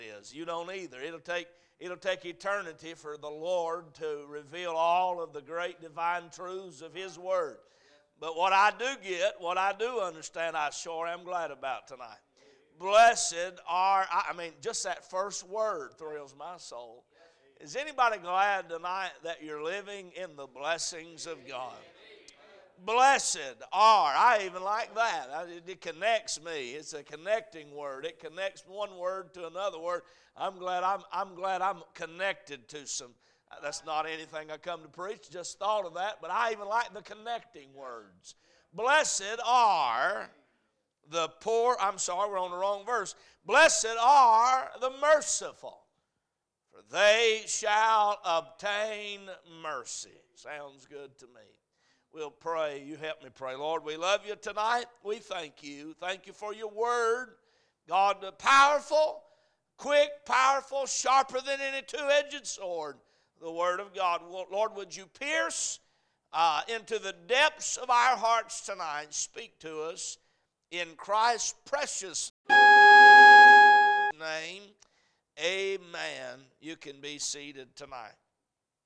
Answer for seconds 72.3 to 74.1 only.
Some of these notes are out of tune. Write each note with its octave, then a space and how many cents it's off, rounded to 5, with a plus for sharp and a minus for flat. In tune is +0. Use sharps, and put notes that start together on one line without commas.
G#4 -40 G#5 +0